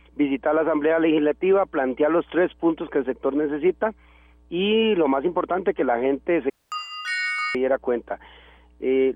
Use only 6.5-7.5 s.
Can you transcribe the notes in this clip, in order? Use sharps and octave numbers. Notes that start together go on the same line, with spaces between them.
D#6
F#6 A#6 C#7
D#6